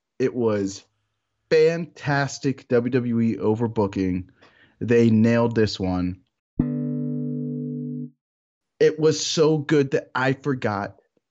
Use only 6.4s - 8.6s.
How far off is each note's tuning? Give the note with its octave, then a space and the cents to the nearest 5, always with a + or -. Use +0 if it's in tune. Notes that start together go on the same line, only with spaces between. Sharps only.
D3 +0 B3 -5